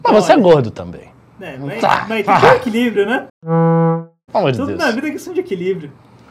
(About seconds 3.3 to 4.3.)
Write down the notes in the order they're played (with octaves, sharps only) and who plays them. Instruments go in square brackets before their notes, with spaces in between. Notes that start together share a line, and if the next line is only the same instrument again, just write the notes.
[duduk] E3